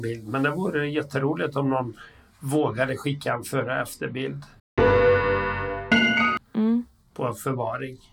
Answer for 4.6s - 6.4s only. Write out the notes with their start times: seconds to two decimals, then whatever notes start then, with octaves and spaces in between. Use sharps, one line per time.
4.78 F#1 G2 A#3 B4
5.92 A#3 F#6 C7 F7
6.17 D#6 C#7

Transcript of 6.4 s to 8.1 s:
Mm. på en förvaring.